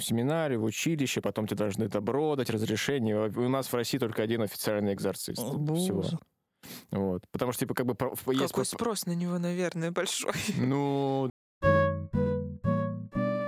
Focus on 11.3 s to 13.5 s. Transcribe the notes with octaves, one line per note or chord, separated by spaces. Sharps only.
F#2 D#3 G#3 C#5
F2 D3 G3 A#3 B4
A2 E3 G3 A#3 C#5
B2 G3 B3 D4 D5